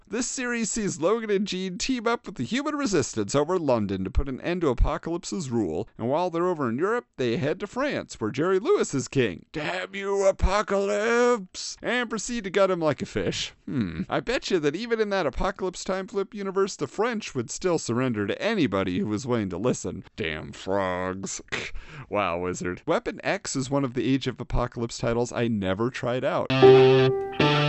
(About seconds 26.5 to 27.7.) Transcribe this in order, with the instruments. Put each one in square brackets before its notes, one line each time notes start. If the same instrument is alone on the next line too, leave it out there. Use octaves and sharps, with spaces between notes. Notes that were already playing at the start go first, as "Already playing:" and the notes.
Already playing: [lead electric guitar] C3
[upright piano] G4
[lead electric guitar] D3 [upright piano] A4